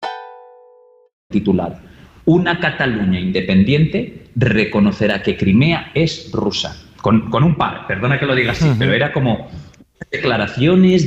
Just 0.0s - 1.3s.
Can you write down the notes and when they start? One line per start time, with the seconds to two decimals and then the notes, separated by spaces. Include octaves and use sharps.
0.03 A4 B4 F#5 G5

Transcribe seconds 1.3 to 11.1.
titular Una Cataluña independiente reconocerá que Crimea es rusa. Con, un par, perdona que lo diga así, pero era como declaraciones